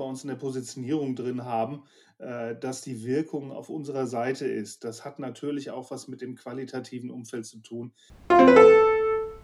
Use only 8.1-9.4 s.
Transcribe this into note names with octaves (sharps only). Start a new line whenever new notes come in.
F4
C4
B4
A4